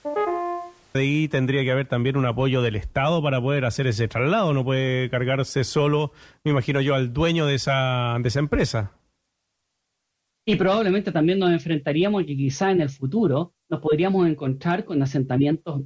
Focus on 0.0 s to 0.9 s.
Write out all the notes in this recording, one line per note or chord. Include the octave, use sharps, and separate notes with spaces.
D4
G#4
F4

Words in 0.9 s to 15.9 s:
de ahí tendría que haber también un apoyo del Estado para poder hacer ese traslado. No puede cargarse solo, me imagino yo, al dueño de esa, de esa empresa. Y probablemente también nos enfrentaríamos que quizá en el futuro nos podríamos encontrar con asentamientos